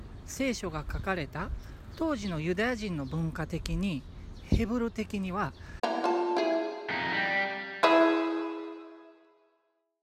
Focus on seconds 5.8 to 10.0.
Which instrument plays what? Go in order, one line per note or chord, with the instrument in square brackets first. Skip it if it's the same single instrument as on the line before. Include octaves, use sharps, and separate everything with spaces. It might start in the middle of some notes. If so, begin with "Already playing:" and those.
[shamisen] E3 B3 A#5
F4 A5
E4 G#4
[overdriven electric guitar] F2 D#4
G3
[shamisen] E4 G#4 E5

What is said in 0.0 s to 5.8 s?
聖書が書かれた当時のユダヤ人の文化的にヘブル的には